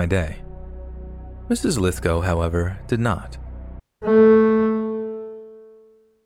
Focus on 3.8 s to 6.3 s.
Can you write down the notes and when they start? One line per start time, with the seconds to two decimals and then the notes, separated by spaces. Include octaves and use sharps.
4.05 A3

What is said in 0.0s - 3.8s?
day. Mrs. Lithgow, however, did not.